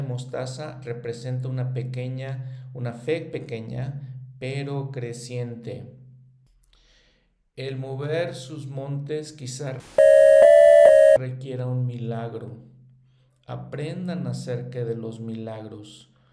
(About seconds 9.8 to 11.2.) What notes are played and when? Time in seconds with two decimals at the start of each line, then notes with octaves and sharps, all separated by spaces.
9.98 C#5 D#5
10.42 D5 E5
10.85 C#5 D#5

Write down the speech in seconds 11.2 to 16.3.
requiera un milagro. Aprendan acerca de los milagros.